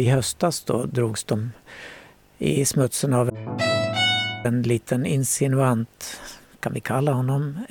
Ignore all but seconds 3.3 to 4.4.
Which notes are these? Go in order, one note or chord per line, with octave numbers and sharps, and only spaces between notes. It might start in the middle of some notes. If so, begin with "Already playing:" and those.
Already playing: A2
G2 B2
E5
A2
G2 B2
F#5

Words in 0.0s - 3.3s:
i höstas då drogs de i smutsen av